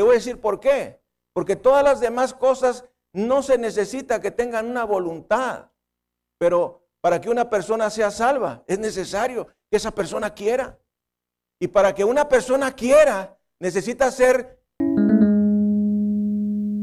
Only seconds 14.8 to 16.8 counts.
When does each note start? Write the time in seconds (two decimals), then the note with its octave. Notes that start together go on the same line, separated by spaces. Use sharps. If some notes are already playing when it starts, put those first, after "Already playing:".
Already playing: C#4 E4
14.97 G#3
15.09 A3
15.22 G#3